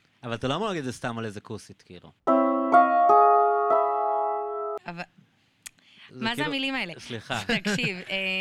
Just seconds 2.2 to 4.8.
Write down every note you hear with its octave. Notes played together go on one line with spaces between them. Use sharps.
C4 E4 C#5 E5
D#5 F5 C#6
G#4
E5 B5